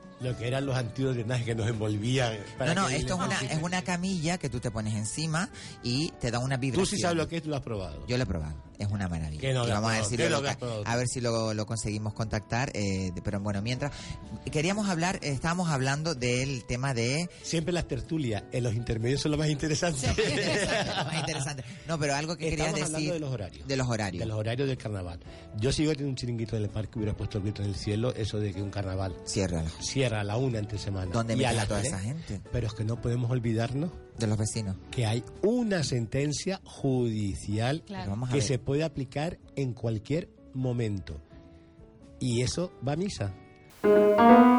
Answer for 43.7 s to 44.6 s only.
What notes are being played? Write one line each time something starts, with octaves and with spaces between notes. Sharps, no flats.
G#3
G#3
A#3
B3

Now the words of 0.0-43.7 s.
Lo que eran los antiguos drenajes que nos envolvían. para no, no, esto es una, es una camilla que tú te pones encima y te da una vibración. Tú sí sabes lo que es, tú lo has probado. Yo lo he probado, es una maravilla. No Y vamos a ver si, lo, a ver si lo, lo conseguimos contactar. eh, pero bueno, mientras queríamos hablar, eh, estábamos hablando del tema de Siempre las tertulias en los intermedios son lo más interesante. lo más interesante. No, pero algo que Estamos querías hablando decir de los horarios. de los horarios. De los horarios del carnaval. Yo sigo teniendo un chiringuito en el parque, hubiera puesto el grito en el cielo, eso de que un carnaval cierra cierra a la una entre semana. ¿Dónde y a a las toda tres. esa gente? Pero es que no podemos olvidarnos de los vecinos que hay una sentencia judicial Claro. Que se puede aplicar en cualquier momento. Y eso va a misa.